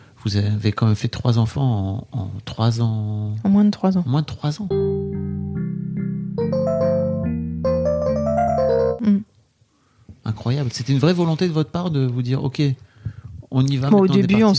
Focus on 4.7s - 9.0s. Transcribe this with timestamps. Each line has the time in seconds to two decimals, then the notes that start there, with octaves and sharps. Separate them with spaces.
4.71 F2 D3 G3 G4
5.13 F2 D3 G3
5.55 C3 E3 G3
5.97 C3 E3 G3
6.38 G2 D3 F3 A3 A#4
6.52 C5
6.67 E5
6.80 G2 D3 F3 A3 C5
7.22 E2 E3 A#3
7.64 E2 E3 A#3 C5
7.85 D5
8.02 D5
8.06 E2 D3 A3 C5
8.16 D5
8.26 E5
8.37 F5
8.47 E2 D3 A3 E5
8.58 C5
8.69 A#4
8.79 C5